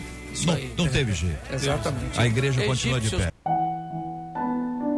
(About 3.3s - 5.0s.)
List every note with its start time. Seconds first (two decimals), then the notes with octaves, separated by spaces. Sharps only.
3.46 E3 F#5
3.90 E3
4.35 B3 A5
4.80 D4